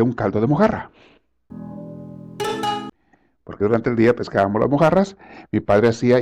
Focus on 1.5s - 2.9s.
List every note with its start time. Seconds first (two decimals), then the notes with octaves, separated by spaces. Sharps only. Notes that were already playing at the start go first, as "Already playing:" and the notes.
Already playing: E2 B2 G#3 D4
1.71 E2 B2 G#3 D4
2.40 G#4
2.44 C3 G#3 C4 E4 A4
2.63 G#4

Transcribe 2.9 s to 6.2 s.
porque durante el día pescábamos las mojarras, mi padre hacía